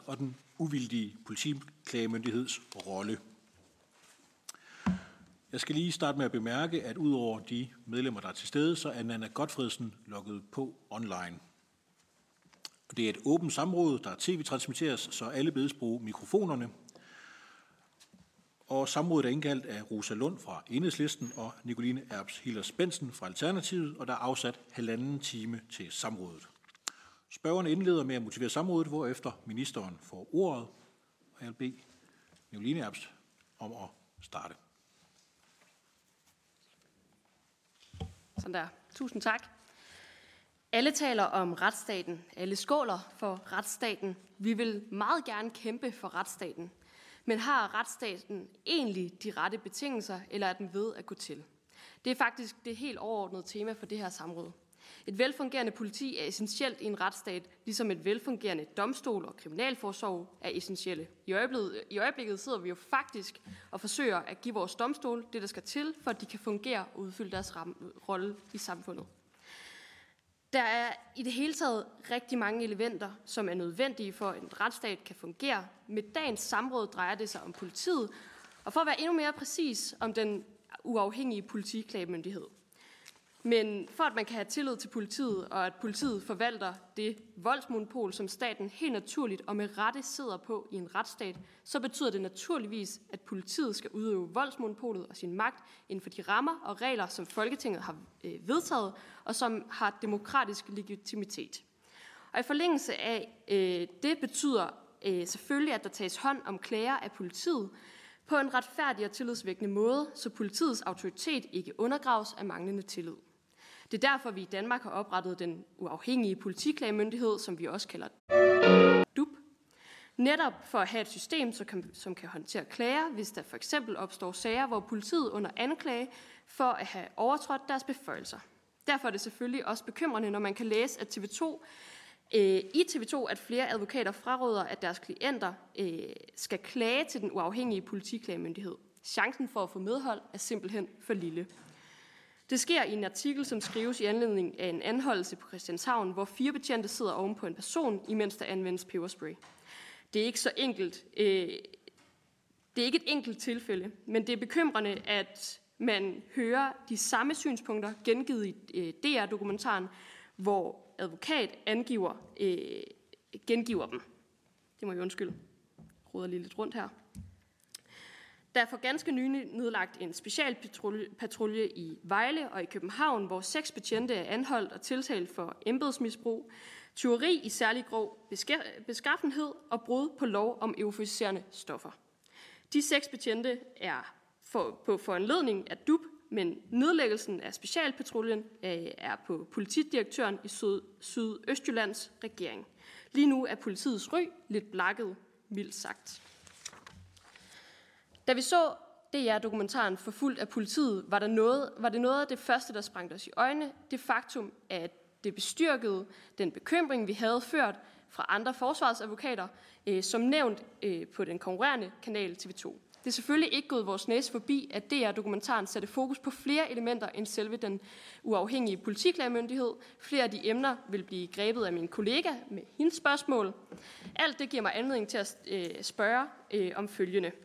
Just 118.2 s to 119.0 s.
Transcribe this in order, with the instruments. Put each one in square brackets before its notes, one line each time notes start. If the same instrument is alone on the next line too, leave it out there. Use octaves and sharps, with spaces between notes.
[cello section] F#4 D5 E5
[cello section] F#3 C#4 G#4 [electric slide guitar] A#4 B4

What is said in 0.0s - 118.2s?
og den uvildige politiklagemyndigheds rolle. Jeg skal lige starte med at bemærke, at udover de medlemmer, der er til stede, så er Nana Godfredsen logget på online. Det er et åbent samråd, der tv-transmitteres, så alle bedes bruge mikrofonerne. Og samrådet er indkaldt af Rosa Lund fra Enhedslisten og Nicoline Erbs Hillers Bensen fra Alternativet, og der er afsat halvanden time til samrådet. Spørgerne indleder med at motivere samrådet, hvorefter ministeren får ordet, og jeg vil bede Nicoline Erbs om at starte. Sådan der. Tusind tak. Alle taler om retsstaten. Alle skåler for retsstaten. Vi vil meget gerne kæmpe for retsstaten. Men har retsstaten egentlig de rette betingelser, eller er den ved at gå til? Det er faktisk det helt overordnede tema for det her samråd. Et velfungerende politi er essentielt i en retsstat, ligesom et velfungerende domstol og kriminalforsorg er essentielle. I øjeblikket, I øjeblikket sidder vi jo faktisk og forsøger at give vores domstol det, der skal til, for at de kan fungere og udfylde deres rolle i samfundet. Der er i det hele taget rigtig mange elementer, som er nødvendige for, at en retsstat kan fungere. Med dagens samråd drejer det sig om politiet, og for at være endnu mere præcis om den uafhængige politiklagemyndighed. Men for at man kan have tillid til politiet, og at politiet forvalter det voldsmonopol, som staten helt naturligt og med rette sidder på i en retsstat, så betyder det naturligvis, at politiet skal udøve voldsmonopolet og sin magt inden for de rammer og regler, som Folketinget har øh, vedtaget, og som har demokratisk legitimitet. Og i forlængelse af øh, det betyder øh, selvfølgelig, at der tages hånd om klager af politiet, på en retfærdig og tillidsvækkende måde, så politiets autoritet ikke undergraves af manglende tillid. Det er derfor, vi i Danmark har oprettet den uafhængige politiklagemyndighed, som vi også kalder